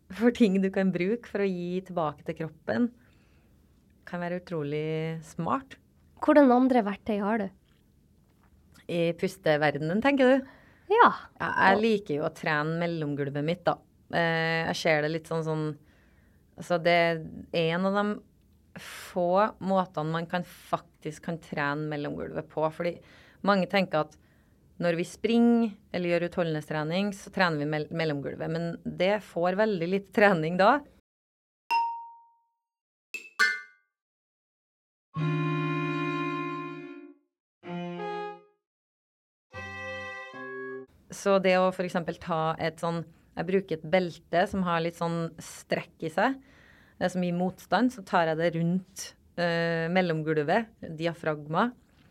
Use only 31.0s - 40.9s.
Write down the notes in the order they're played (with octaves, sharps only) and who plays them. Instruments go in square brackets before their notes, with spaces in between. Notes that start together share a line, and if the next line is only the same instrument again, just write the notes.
[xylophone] A#5
E7
D6 F#6 G6 A6 C7
[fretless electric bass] D#3 [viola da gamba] C#4 D4 F4 [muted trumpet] C6
[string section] F3
[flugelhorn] G#4
[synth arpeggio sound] F#2 G3 [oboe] G4 [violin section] C5
[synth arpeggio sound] C3 C4 [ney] G4 [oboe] C#5